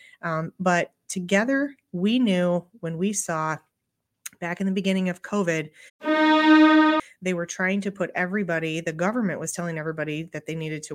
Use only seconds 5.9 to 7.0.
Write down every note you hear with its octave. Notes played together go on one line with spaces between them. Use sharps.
D#4